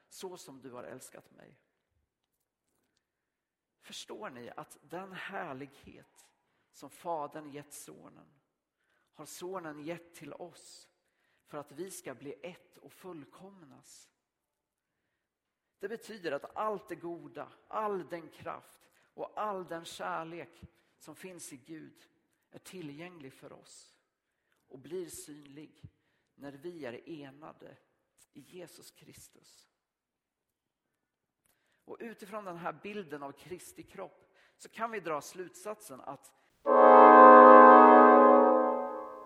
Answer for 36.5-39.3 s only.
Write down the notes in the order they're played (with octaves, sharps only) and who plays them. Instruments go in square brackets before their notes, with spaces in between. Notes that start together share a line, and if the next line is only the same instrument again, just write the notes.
[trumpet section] B3 D#4 G#4 A4 C5 C#5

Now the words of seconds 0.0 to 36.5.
så som du har älskat mig. Förstår ni att den härlighet som Fadern gett Sonen har Sonen gett till oss för att vi ska bli ett och fullkomnas. Det betyder att allt det goda, all den kraft och all den kärlek som finns i Gud är tillgänglig för oss och blir synlig när vi är enade i Jesus Kristus. Och utifrån den här bilden av Kristi kropp så kan vi dra slutsatsen att